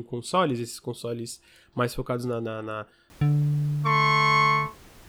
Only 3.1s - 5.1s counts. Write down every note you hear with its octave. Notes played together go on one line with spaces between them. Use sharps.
D3
A3 C6 C#6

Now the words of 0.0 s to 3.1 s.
consoles, esses consoles mais focados na, na, na,